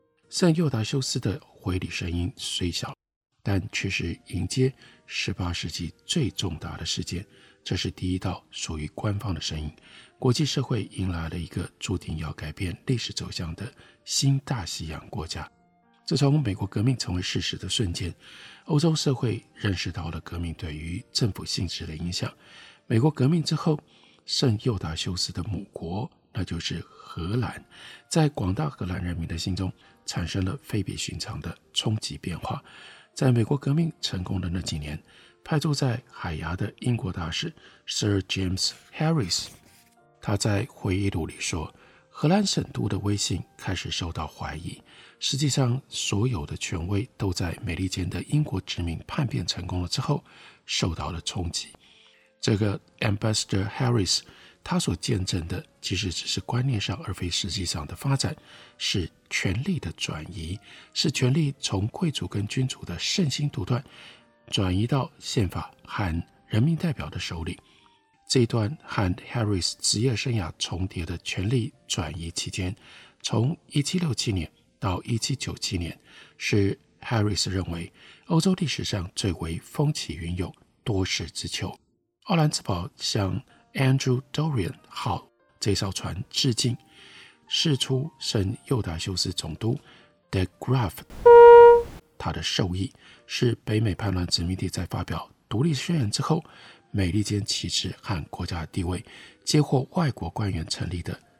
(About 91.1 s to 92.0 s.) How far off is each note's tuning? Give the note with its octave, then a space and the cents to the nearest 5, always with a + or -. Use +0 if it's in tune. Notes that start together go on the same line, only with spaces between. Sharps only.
A#4 +25